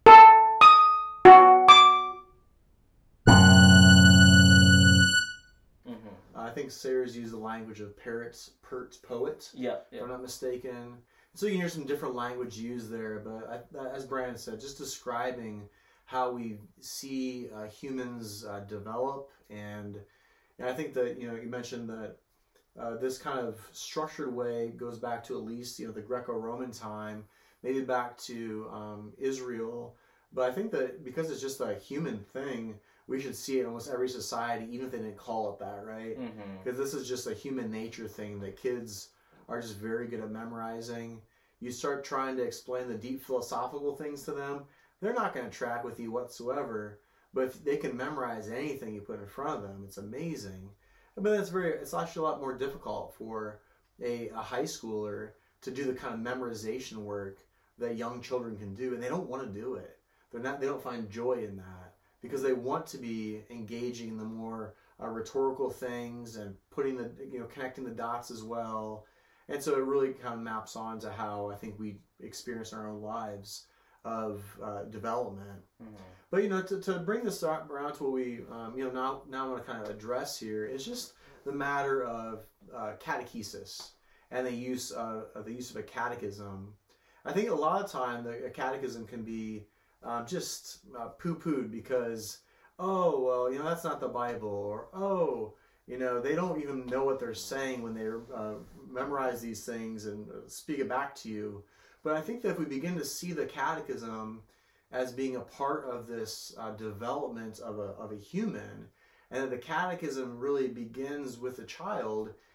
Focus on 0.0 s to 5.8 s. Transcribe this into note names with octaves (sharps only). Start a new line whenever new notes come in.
A4
D#6
F#4
D6
F#2 A2 C3 F#6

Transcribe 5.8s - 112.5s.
Mm-hmm. Uh, I think Sayers used the language of Pert's, Pert's poet. Yeah, yeah. if I'm not mistaken. So you can hear some different language used there, but I, as Brandon said, just describing how we see uh, humans uh, develop, and, and I think that you know you mentioned that uh, this kind of structured way goes back to at least you know the Greco-Roman time maybe back to um, Israel. But I think that because it's just a human thing, we should see it in almost every society, even if they didn't call it that, right? Because mm-hmm. this is just a human nature thing that kids are just very good at memorizing. You start trying to explain the deep philosophical things to them, they're not going to track with you whatsoever. But they can memorize anything you put in front of them, it's amazing. But it's very, it's actually a lot more difficult for a, a high schooler to do the kind of memorization work that young children can do, and they don't want to do it. They're not. They don't find joy in that because they want to be engaging in the more uh, rhetorical things and putting the you know connecting the dots as well. And so it really kind of maps on to how I think we experience our own lives of uh, development. Mm-hmm. But you know, to, to bring this around to what we um, you know now now want to kind of address here is just the matter of uh, catechesis and the use of the use of a catechism I think a lot of time the catechism can be um, just uh, poo-pooed because oh well you know that's not the Bible or oh you know they don't even know what they're saying when they uh, memorize these things and uh, speak it back to you. But I think that if we begin to see the catechism as being a part of this uh, development of a, of a human, and that the catechism really begins with the child